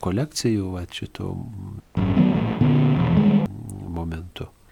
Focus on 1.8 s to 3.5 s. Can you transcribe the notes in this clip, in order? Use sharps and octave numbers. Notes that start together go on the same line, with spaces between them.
G#1 F#2
D#3 F#3 A3 B3
A#1 A2
A#2 D3 B3
E1 A#1
D#3 G3 G#3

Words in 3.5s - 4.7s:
momentu.